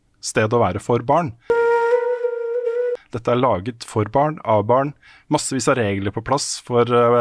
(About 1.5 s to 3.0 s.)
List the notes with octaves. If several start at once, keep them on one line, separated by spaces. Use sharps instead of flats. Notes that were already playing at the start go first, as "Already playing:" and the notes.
Already playing: A#4
B4
A#4
B4
A#4
B4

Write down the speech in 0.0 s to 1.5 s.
sted å være for barn.